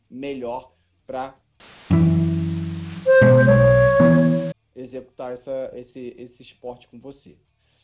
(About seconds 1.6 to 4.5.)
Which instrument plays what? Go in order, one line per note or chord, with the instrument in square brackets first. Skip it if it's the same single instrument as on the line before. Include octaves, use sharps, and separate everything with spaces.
[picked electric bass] F#2 E3
[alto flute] C5
[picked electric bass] B2 G#3
[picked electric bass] B1 [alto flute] C#5
[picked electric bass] E3 B3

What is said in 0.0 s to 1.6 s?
melhor para